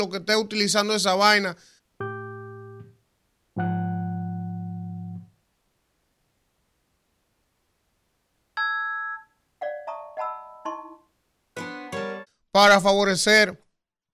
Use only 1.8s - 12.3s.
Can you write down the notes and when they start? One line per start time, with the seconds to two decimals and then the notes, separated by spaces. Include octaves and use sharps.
2.00 A2 G4 D6 G6
3.56 G#2 F3 F#5 F#6
8.57 A5 E6 G#6
9.61 C#5 D5 F5 F#5
9.87 E5 A5 A#5 C#6 D#6
10.17 D#5 F#5 A5 B5 E6
10.65 D#4 E4 D#5 A5 C6 C#6
11.57 B3 D4 C5 C#5 F#6
11.92 G3 A#4 C#5 D5 A5